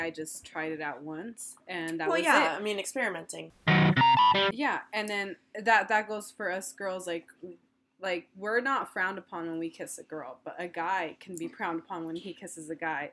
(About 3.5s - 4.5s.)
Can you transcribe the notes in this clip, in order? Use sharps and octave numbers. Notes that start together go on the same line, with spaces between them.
D#3 F#3
C3 A#5
A5 B5
G3